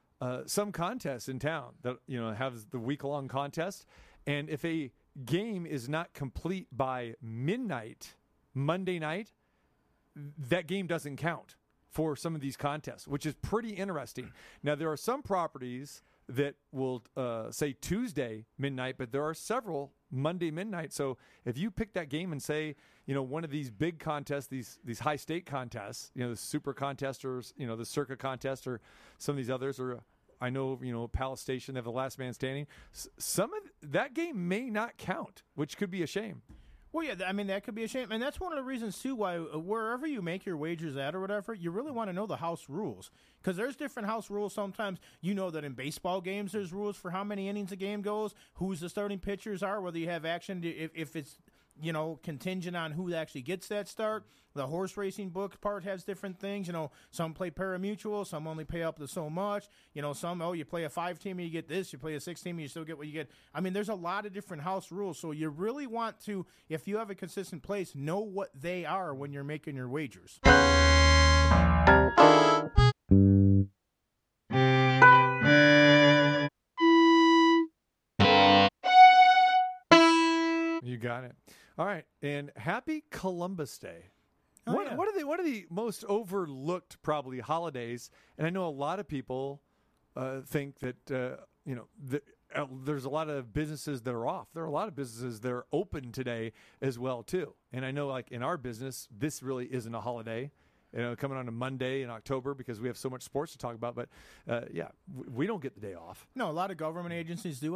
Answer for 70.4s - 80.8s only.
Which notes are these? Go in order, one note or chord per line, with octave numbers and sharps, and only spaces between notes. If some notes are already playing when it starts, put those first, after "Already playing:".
D#2 C#3 B3 C#4 C6 F#6 G6 C7
A#1
C3 G3 A5 A#5 F6 G#6
D#3 D4 E4 F4 G#4 A4
B2 G#4
G2
C3 G4
B4
D3 D5 G#6
E4 B5
G2 D3 A#3 C4 B4
F#5
E4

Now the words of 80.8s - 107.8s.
You got it. All right, and happy Columbus Day. Oh, what, yeah. what are the what are the most overlooked probably holidays? And I know a lot of people uh, think that uh, you know the, uh, there's a lot of businesses that are off. There are a lot of businesses that are open today as well too. And I know like in our business, this really isn't a holiday. You know, coming on a Monday in October because we have so much sports to talk about. But uh, yeah, we don't get the day off. No, a lot of government agencies do.